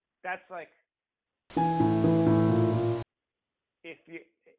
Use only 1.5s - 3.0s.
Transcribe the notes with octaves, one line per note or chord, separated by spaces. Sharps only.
E3 G#5
A2
E3
A2
A#2
A#2